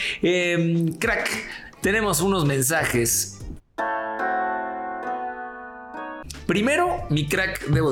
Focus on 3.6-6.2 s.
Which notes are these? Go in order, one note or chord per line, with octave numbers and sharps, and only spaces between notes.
A2 A3 A4 F5
C4 F#4
B3 A4
D#4 C#5